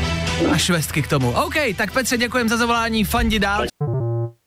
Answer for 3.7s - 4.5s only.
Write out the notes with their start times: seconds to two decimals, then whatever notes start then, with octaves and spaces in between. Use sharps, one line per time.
3.80 D3
3.87 A#2
3.93 C3
4.00 A#2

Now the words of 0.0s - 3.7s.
a švestky k tomu. OK, tak Petře, děkujem za zavolání, fandi dál Taky.